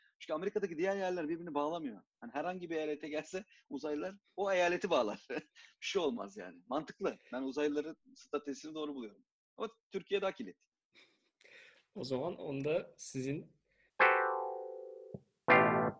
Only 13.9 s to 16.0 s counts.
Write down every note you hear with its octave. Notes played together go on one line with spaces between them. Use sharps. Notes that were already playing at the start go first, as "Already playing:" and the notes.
F#4 G4 A4 B4 C5 G#5
A1 B2 A3 F4 G4 F5